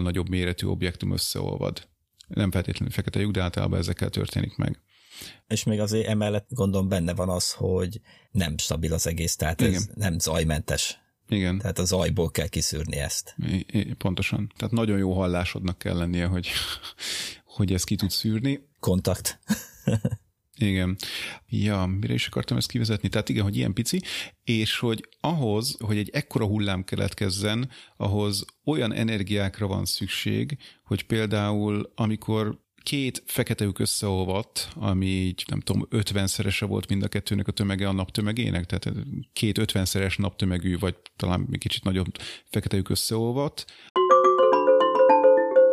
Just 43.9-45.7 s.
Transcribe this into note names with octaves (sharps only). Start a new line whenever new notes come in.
F#4 C6
C5 D6
F#4 D6
A4 C5 C6
D4 B5
A4 C5
E4 C6
A4 C5 B5
D4 A5
A4 C5
E4
G4 C5